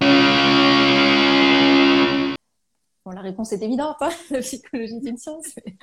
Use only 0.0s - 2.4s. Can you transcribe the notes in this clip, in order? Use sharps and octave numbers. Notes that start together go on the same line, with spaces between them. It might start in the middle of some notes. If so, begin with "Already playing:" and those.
C#4 F4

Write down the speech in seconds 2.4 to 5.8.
Bon, la réponse est évidente, hein la psychologie d'une science.